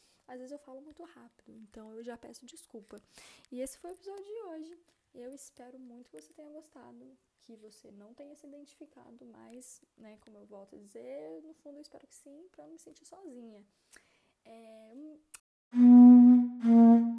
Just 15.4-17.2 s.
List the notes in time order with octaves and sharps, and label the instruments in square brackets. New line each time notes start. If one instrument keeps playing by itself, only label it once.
[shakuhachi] B3
A#3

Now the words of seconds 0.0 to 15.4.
Às vezes eu falo muito rápido, então eu já peço desculpa. E esse foi o episódio de hoje. Eu espero muito que você tenha gostado, que você não tenha se identificado, mas, né, como eu volto a dizer, no fundo eu espero que sim, para não me sentir sozinha. É, um